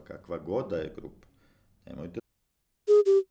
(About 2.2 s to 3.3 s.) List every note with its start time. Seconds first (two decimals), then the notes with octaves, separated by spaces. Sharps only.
2.88 G#4
3.06 G4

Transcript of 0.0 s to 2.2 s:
kakva god da je grupa. Nemojte